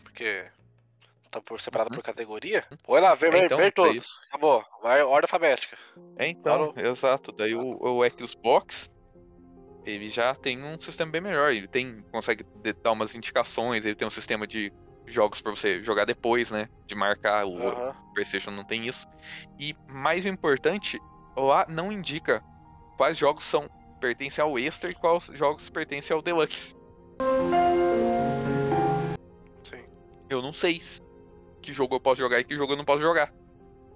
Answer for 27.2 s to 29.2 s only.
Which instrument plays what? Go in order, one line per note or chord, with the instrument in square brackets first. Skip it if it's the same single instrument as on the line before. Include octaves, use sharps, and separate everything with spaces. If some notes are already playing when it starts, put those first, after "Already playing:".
Already playing: [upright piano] C4 [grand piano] C5
[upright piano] F3
[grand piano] F5
[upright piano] F4
A#3
C#3
C#3
[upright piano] E3 [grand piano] G5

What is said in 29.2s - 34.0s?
Sim. Eu não sei que jogo eu posso jogar e que jogo eu não posso jogar.